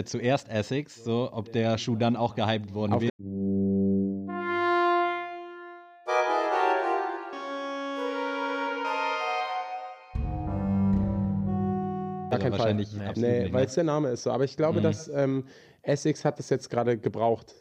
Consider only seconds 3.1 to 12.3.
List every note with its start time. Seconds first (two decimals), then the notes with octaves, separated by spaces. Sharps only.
3.20 G2
4.30 F4
6.08 F#4 A#4 B4 D#5 G#5 D6
6.28 E4 G#4 D#5 G#5 A5
6.51 F#4 G4 A#4 C#5 A5
6.82 F4 G4
7.33 C#4
7.96 A#4 B4
8.84 C5 D#5 A5
9.19 F#5
10.15 G#2 D3
10.47 G2 G3
10.93 A2 D#3 G3
11.47 F#4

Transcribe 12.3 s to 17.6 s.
gar keinen Wahrscheinlich Fall. Nee, nicht. weil ne? es der Name ist so. Aber ich glaube, dass ähm, Essex hat das jetzt gerade gebraucht.